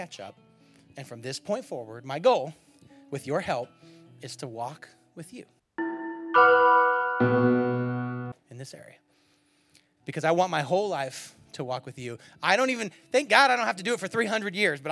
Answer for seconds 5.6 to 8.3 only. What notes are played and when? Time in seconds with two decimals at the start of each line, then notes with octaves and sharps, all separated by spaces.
5.78 E4
6.34 B4 F#5 B5 D6 F6 F#6
7.20 B2